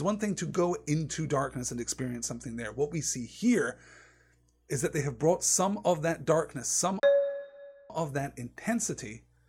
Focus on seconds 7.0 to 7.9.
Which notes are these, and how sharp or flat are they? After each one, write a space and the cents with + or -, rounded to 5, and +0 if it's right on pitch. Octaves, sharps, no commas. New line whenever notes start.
C#5 +25